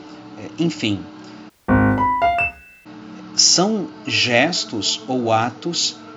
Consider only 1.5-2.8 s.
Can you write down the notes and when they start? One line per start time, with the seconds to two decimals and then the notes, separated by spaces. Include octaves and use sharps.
1.68 G#1
1.98 B5
2.22 F5
2.38 E7